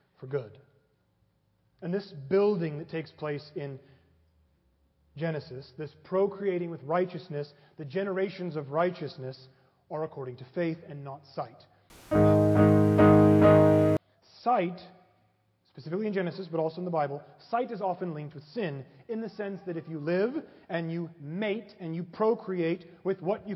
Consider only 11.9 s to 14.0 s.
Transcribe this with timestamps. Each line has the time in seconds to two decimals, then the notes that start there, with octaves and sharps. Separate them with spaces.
12.11 G#2 D#3 G#3 D#4
12.55 G#2 D#3 G#3 D#4
12.98 G#2 D#3 G#3 D#4
13.41 G#2 D#3 G#3 D#4